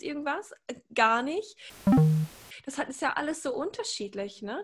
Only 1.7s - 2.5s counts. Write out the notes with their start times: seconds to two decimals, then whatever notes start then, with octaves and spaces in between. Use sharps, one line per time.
1.87 G3
1.92 C4
1.97 D#3